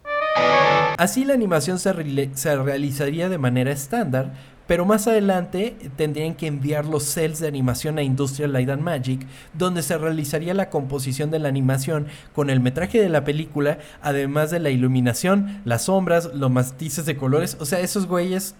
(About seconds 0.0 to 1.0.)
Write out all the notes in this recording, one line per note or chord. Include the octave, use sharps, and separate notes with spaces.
D5
D#5
B4 D5 G#5
C#5
A4